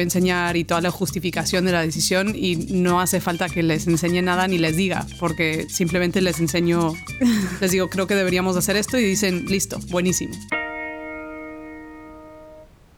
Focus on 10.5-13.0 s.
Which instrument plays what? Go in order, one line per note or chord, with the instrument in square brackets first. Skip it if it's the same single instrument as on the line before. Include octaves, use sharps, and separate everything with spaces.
[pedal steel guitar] D#4 A#4 F5